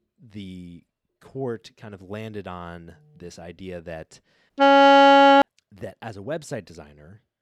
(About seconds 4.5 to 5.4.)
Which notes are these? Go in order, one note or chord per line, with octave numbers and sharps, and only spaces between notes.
C#4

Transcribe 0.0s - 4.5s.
the court kind of landed on this idea that